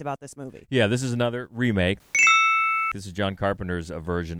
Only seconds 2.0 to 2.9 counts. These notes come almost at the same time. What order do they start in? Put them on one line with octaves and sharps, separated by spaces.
C#7 E7 C7 E6